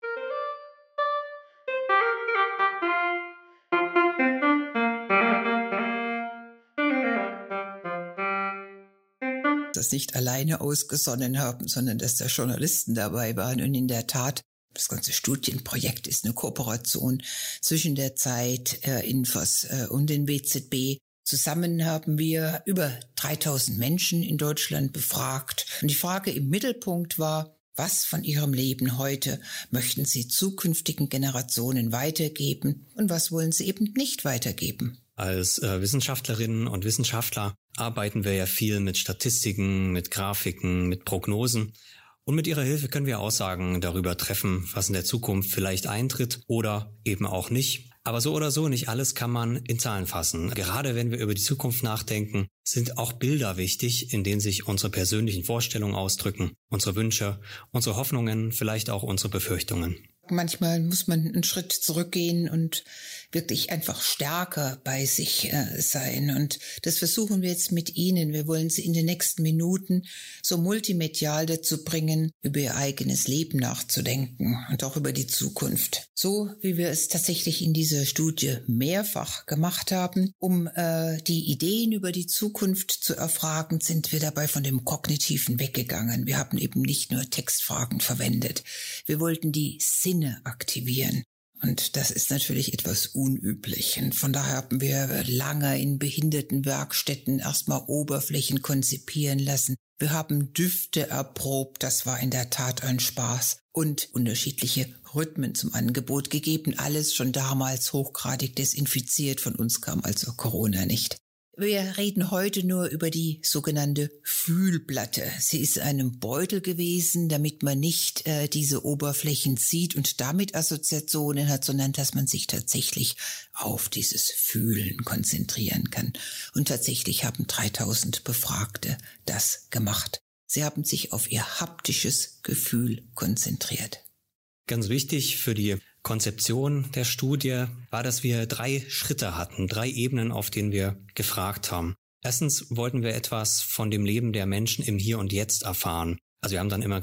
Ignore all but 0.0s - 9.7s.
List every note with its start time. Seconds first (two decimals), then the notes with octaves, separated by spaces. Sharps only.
0.03 A#4
0.17 C5
0.30 D5
0.98 D5
1.68 C5
1.89 G4
2.01 A#4
2.28 A#4
2.35 G4
2.59 G4
2.82 F4
3.72 F4
3.96 F4
4.19 C4
4.42 D4
4.75 A#3
5.10 G3
5.21 A#3
5.32 G3
5.45 A#3
5.72 G3
5.79 A#3
6.78 D4
6.91 C4
7.04 A#3
7.16 G3
7.50 G3
7.84 F3
8.18 G3
9.22 C4
9.44 D4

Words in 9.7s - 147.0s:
das nicht alleine ausgesonnen haben, sondern dass da Journalisten dabei waren. Und in der Tat, das ganze Studienprojekt ist eine Kooperation zwischen der Zeit, äh, Infos äh, und den WZB. Zusammen haben wir über 3000 Menschen in Deutschland befragt. Und die Frage im Mittelpunkt war, was von Ihrem Leben heute möchten Sie zukünftigen Generationen weitergeben und was wollen Sie eben nicht weitergeben? Als äh, Wissenschaftlerinnen und Wissenschaftler arbeiten wir ja viel mit Statistiken, mit Grafiken, mit Prognosen. Und mit ihrer Hilfe können wir Aussagen darüber treffen, was in der Zukunft vielleicht eintritt oder eben auch nicht. Aber so oder so, nicht alles kann man in Zahlen fassen. Gerade wenn wir über die Zukunft nachdenken, sind auch Bilder wichtig, in denen sich unsere persönlichen Vorstellungen ausdrücken, unsere Wünsche, unsere Hoffnungen, vielleicht auch unsere Befürchtungen. Manchmal muss man einen Schritt zurückgehen und wirklich einfach stärker bei sich äh, sein. Und das versuchen wir jetzt mit Ihnen. Wir wollen Sie in den nächsten Minuten so multimedial dazu bringen, über Ihr eigenes Leben nachzudenken und auch über die Zukunft. So wie wir es tatsächlich in dieser Studie mehrfach gemacht haben, um äh, die Ideen über die Zukunft zu erfragen, sind wir dabei von dem Kognitiven weggegangen. Wir haben eben nicht nur Textfragen verwendet. Wir wollten die Sinne aktivieren. Und das ist natürlich etwas unüblich. Und von daher haben wir lange in Behindertenwerkstätten erstmal Oberflächen konzipieren lassen. Wir haben Düfte erprobt, das war in der Tat ein Spaß. Und unterschiedliche Rhythmen zum Angebot gegeben, alles schon damals hochgradig desinfiziert, von uns kam also Corona nicht. Wir reden heute nur über die sogenannte Fühlplatte. Sie ist einem Beutel gewesen, damit man nicht äh, diese Oberflächen sieht und damit Assoziationen hat, sondern dass man sich tatsächlich auf dieses Fühlen konzentrieren kann. Und tatsächlich haben 3000 Befragte das gemacht. Sie haben sich auf ihr haptisches Gefühl konzentriert. Ganz wichtig für die Konzeption der Studie war, dass wir drei Schritte hatten, drei Ebenen, auf denen wir gefragt haben. Erstens wollten wir etwas von dem Leben der Menschen im Hier und Jetzt erfahren. Also wir haben dann immer